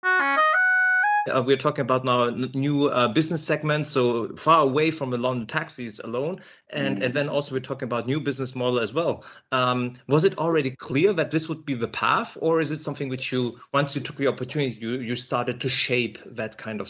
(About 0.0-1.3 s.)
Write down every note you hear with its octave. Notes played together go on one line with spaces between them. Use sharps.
F#4
C#4
D#5
F#5
G#5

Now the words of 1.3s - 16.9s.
Uh, we're talking about now new uh, business segments, so far away from the London taxis alone, and mm. and then also we're talking about new business model as well. Um, was it already clear that this would be the path, or is it something which you once you took the opportunity, you you started to shape that kind of